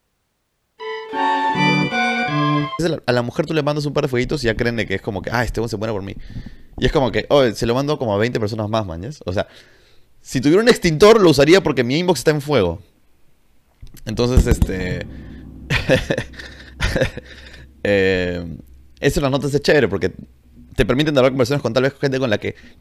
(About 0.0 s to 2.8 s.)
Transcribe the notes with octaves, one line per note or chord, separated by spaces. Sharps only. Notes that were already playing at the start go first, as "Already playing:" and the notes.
A4 B5
C#4 F#4 G5 A5 A#5
D3 F#3 B3 B5 D6
A#3 C5 F#5 D6
D3 E5 C6 D6 G#6